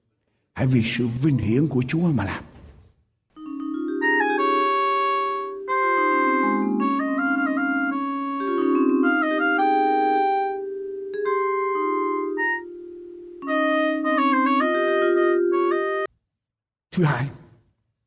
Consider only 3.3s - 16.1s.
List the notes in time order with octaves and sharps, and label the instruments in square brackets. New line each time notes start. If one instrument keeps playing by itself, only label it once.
[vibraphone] D#4
C#4
D#4
F4
G4
[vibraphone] G#4 [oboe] A#5
[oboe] G#5
[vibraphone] G4
[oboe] C#5
[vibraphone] G4 [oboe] C5
[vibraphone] F4
D#4
C#4
C4
G#3
A#3
[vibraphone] C#4 [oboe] C#5
[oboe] D#5
[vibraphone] C4
[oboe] F5
[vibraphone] D#4
[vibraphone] C#4 [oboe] F5
[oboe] D#5
F5
C#5
[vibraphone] G4
F4
D#4
C#4
C4
C4
[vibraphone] D#4 [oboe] F5
[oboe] D#5
[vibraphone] G4
[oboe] F5
[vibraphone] G#4 [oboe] G5
[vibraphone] G#4
A#4
G#4
G4
G#4
[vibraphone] G4 [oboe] C6
[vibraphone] D#4
F4
[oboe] A#5
[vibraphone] C#4
[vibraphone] D#4 [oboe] D#5
[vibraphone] D#4
C#4
[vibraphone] C4 [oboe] D#5
[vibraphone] C#4
[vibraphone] C4 [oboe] C#5
[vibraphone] C#4
[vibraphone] C4 [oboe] C5
[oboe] C#5
[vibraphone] F4 [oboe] D#5
[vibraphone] G4
G4
F4
[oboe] D#5
C#5
[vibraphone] G4 [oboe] D#5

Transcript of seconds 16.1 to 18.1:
Thứ hai,